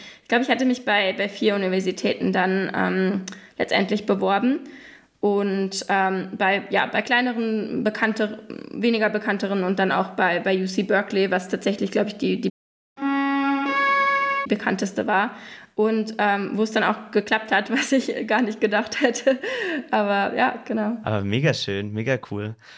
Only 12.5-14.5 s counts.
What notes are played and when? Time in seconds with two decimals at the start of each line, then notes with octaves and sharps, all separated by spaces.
13.00 C#4
13.69 C#5